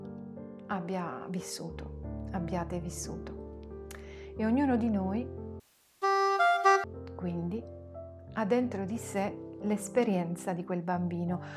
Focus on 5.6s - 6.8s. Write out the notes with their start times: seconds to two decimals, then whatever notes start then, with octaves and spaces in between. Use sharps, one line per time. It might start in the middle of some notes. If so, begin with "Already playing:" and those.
6.03 G4
6.39 F5
6.65 G4